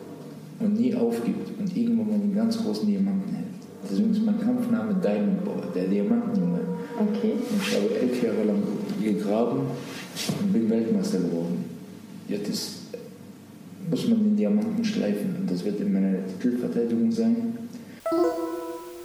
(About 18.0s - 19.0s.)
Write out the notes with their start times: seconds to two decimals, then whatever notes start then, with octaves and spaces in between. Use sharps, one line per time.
18.06 E5
18.12 E4
18.18 F4
18.24 B4